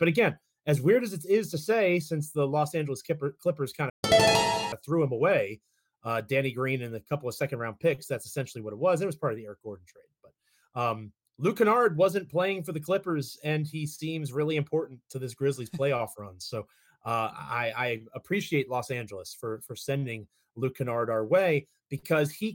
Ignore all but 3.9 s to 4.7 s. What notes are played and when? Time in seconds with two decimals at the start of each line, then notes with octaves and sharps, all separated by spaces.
4.04 A4
4.12 E5
4.20 A5
4.27 G#5
4.35 A#5